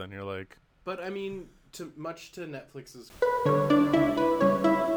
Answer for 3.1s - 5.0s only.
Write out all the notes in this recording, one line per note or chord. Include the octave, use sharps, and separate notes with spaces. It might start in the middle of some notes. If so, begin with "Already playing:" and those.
B4
D3 G3 C#5
D4 D5
C#2 E4 E5
B4
C#3 G3 C#5
E4 E5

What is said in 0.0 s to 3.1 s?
then you're like, But I mean, to much to Netflix's